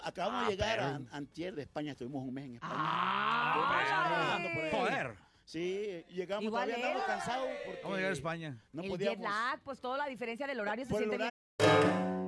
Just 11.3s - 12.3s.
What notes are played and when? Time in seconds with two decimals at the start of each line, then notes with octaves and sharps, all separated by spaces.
11.60 D3 D#3 F3
11.82 F#2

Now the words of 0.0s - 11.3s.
Acabamos Ah, de llegar a antier de España. Estuvimos un mes en España. Ah, por. Joder. Sí, llegamos, Igual todavía andamos cansados porque Vamos a llegar a España. no el podíamos, jet lag, pues toda la diferencia del horario se por siente bien